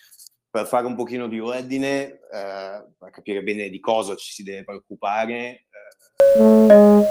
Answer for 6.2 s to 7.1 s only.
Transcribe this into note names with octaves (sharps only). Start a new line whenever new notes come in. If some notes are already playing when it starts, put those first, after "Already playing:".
Already playing: C#5
A3
G#3 D#5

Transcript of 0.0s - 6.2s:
per fare un pochino di ordine, eh, per capire bene di cosa ci si deve preoccupare, eh,